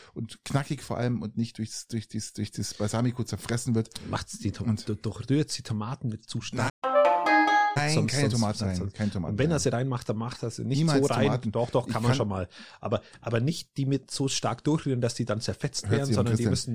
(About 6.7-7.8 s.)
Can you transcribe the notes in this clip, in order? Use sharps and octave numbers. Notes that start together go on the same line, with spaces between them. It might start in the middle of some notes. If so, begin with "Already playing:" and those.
C4
D5
F3
D#4 G#4
G#4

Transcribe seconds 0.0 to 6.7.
und knackig vor allem und nicht durchs, durch, das, durch das Balsamico zerfressen wird. Macht's die Tom Und- du durchrührst die Tomaten nicht zu stark.